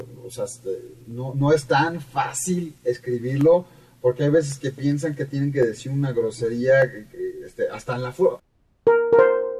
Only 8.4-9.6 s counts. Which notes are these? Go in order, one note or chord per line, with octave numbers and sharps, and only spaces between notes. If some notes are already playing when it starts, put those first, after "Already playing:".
A#4
A#4
C5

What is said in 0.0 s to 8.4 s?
o sea, este, no, no es tan fácil escribirlo, porque hay veces que piensan que tienen que decir una grosería, este, hasta en la